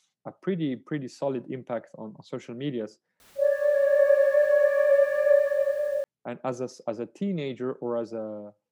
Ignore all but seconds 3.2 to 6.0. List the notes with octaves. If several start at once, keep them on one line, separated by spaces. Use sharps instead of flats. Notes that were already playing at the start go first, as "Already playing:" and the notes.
C#5 D5